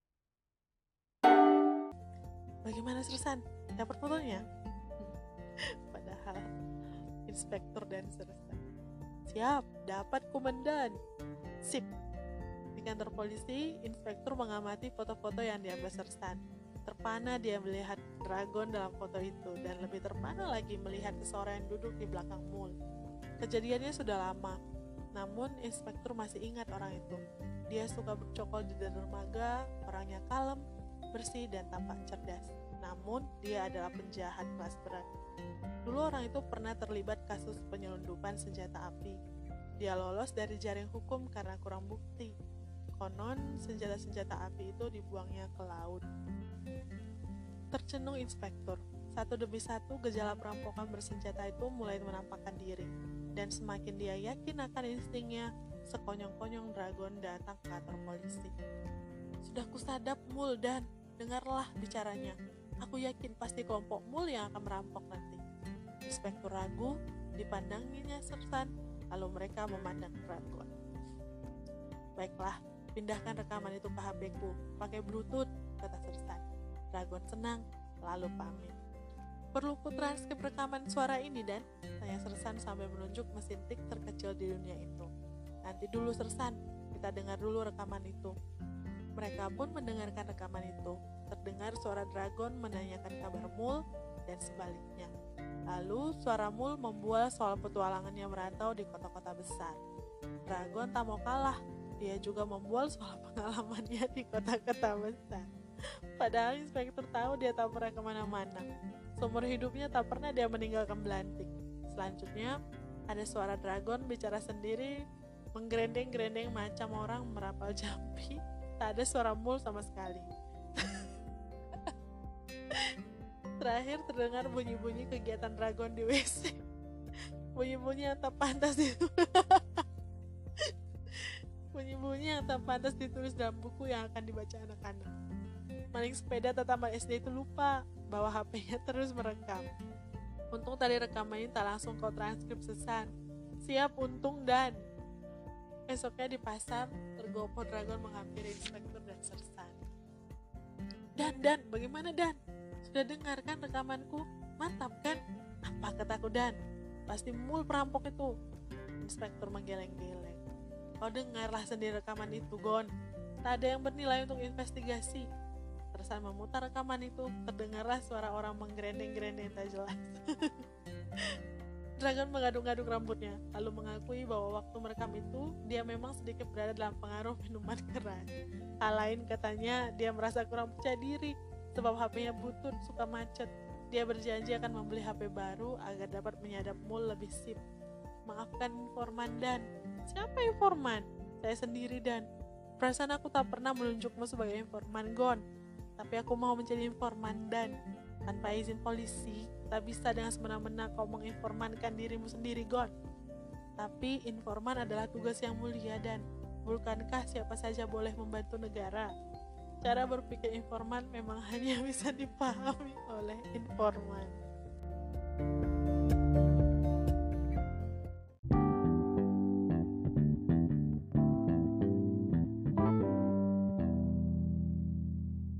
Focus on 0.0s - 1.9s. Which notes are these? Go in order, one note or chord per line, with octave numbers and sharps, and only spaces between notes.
D4 G4 E5 F#5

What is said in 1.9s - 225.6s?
Bagaimana Sersan? Dapat fotonya? Padahal inspektur dan Sersan. Siap, dapat komandan. Sip. Kantor polisi, inspektur mengamati foto-foto yang diambil Sersan. Terpana dia melihat dragon dalam foto itu dan lebih terpana lagi melihat seseorang yang duduk di belakang mul. Kejadiannya sudah lama, namun inspektur masih ingat orang itu. Dia suka bercokol di dermaga, orangnya kalem, bersih, dan tampak cerdas. namun dia adalah penjahat kelas berat. Dulu orang itu pernah terlibat kasus penyelundupan senjata api. Dia lolos dari jaring hukum karena kurang bukti. Konon, senjata-senjata api itu dibuangnya ke laut. Tercenung inspektur. Satu demi satu, gejala perampokan bersenjata itu mulai menampakkan diri. Dan semakin dia yakin akan instingnya, sekonyong-konyong dragon datang ke kantor polisi. Sudah kusadap mul dan dengarlah bicaranya. Aku yakin pasti kelompok mul yang akan merampok nanti. Inspektur ragu, dipandanginya sersan, lalu mereka memandang dragon. Baiklah, pindahkan rekaman itu ke HP-ku, pakai bluetooth, kata sersan. Dragon senang, lalu pamit. Perlu ku transkrip rekaman suara ini dan tanya Sersan sambil menunjuk mesin tik terkecil di dunia itu. Nanti dulu Sersan, kita dengar dulu rekaman itu. Mereka pun mendengarkan rekaman itu. Terdengar suara Dragon menanyakan kabar Mul dan sebaliknya. Lalu suara Mul membual soal petualangannya merantau di kota-kota besar. Dragon tak mau kalah, dia juga membual soal pengalamannya di kota-kota besar. Padahal inspektur tahu dia tak pernah ke mana-mana. Seumur hidupnya tak pernah dia meninggalkan Belantik. Selanjutnya, ada suara dragon bicara sendiri, menggerendeng-gerendeng macam orang merapal jampi. Tak ada suara mul sama sekali. Terakhir terdengar bunyi-bunyi kegiatan dragon di WC. Bunyi-bunyi yang tak pantas itu. Bunyi-bunyi yang tak pantas ditulis dalam buku yang akan dibaca anak-anak. Maling sepeda tetangga SD itu lupa bahwa HP-nya terus merekam. Untung tadi rekaman ini tak langsung kau transkrip sesan. Siap untung dan esoknya di pasar tergopoh dragon menghampiri inspektur dan sersan. Dan dan bagaimana dan? Sudah dengarkan rekamanku? Mantap kan? Apa kataku dan? Pasti mul perampok itu. Inspektur menggeleng-geleng. Kau dengarlah sendiri rekaman itu, Gon. Tak ada yang bernilai untuk investigasi Tersan memutar rekaman itu, terdengarlah suara orang menggerendeng-gerendeng tak jelas. Dragon mengaduk-aduk rambutnya, lalu mengakui bahwa waktu merekam itu, dia memang sedikit berada dalam pengaruh minuman keras. Hal lain katanya, dia merasa kurang percaya diri, sebab HP-nya butut, suka macet. Dia berjanji akan membeli HP baru agar dapat menyadap mul lebih sip. Maafkan informan dan, siapa informan? Saya sendiri dan, perasaan aku tak pernah menunjukmu sebagai informan Gon tapi aku mau menjadi informan dan tanpa izin polisi, tak bisa dengan semena-mena kau menginformankan dirimu sendiri, God. Tapi informan adalah tugas yang mulia dan bukankah siapa saja boleh membantu negara? Cara berpikir informan memang hanya bisa dipahami oleh informan.